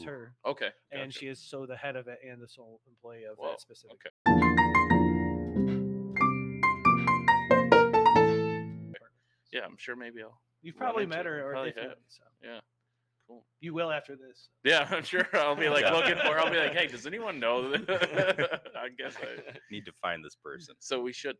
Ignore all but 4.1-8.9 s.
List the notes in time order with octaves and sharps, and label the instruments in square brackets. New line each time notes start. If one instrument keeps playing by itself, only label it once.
[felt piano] E2 D3 F3 A#3 E4 [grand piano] A5 A6
[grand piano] C6 C7
A#5 A#6
C6 C7
[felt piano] E2 D3 F3 A#3 E4 [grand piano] A#5 A#6
[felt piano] C3 G3 C4
[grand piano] C7
[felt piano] C3 G3 C4 [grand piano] D6 D7
[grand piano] C6 C7
[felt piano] C3 F3 A#3 [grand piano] D6 D7
[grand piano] C6 C7
A#5 A#6
[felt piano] C3 F3 A#3 [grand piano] C5 C6
[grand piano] A#4 A#5
A4 A5
A#5
[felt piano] A2 E3 A3 [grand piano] A4 A5